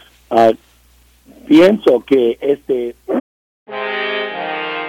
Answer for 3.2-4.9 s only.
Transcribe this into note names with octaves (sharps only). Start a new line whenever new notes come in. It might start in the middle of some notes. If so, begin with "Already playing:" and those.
C3 G#3
F2 D#3 F3